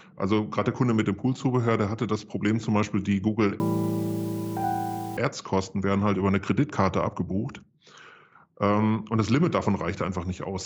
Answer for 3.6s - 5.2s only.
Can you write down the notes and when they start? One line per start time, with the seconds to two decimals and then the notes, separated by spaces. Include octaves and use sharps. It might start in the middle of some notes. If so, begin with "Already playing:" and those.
Already playing: A2 E3 G3 B5
4.57 G5
4.63 F#5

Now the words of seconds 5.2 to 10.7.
Ads Kosten werden halt über eine Kreditkarte abgebucht. Ähm, und das Limit davon reichte einfach nicht aus.